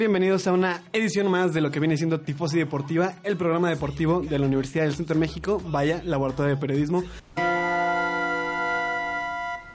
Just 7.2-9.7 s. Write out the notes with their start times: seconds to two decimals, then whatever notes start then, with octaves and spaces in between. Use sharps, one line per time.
7.37 F3 B3 D4 F5 B5 F6